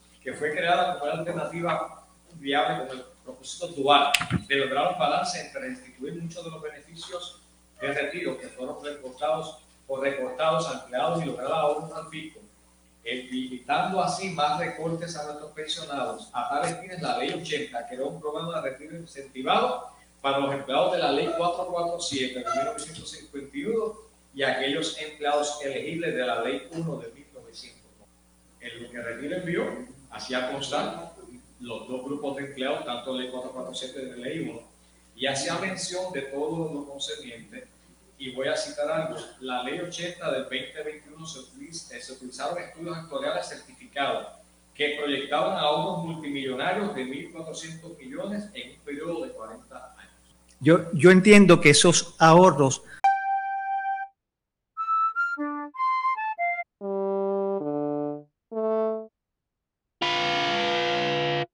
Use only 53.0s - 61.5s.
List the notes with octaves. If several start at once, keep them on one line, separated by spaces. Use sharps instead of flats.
G5
E6
F6
D4
C6
A5
F5
G3
D3
A3
F4 B4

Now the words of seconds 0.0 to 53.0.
que fue creada como una alternativa viable con el propósito dual de lograr un balance entre restituir muchos de los beneficios de retiro que fueron recortados o recortados a empleados y lograr ahorros al fisco, evitando así más recortes a nuestros pensionados. A tales fines, la ley 80 creó un programa de retiro incentivado para los empleados de la ley 447 de 1951 y aquellos empleados elegibles de la ley 1 de 1900. En lo que retiro envió, hacía constar los dos grupos de empleados, tanto ley 447 de ley 1, y hacía mención de todo lo concerniente y voy a citar algo, la ley 80 del 2021 se, se utilizaron estudios actuariales certificados que proyectaban ahorros multimillonarios de 1.400 millones en un periodo de 40 años. Yo, yo entiendo que esos ahorros